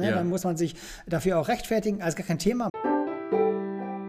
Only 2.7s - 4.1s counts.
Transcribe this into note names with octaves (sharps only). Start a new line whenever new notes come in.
A4
D4 G4 C5 A5
E4
G3 A4 E5 G5
G4 C5 G5